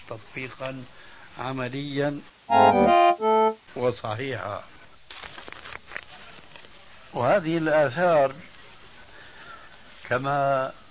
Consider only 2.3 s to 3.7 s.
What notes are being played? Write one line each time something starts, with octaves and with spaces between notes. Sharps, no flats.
G#2 A3 C4 F5 G#5 A#5
D#2 G3 B3 G5
F4 D#5 F5 G5
A3 A4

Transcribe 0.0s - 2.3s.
تطبيقا عمليا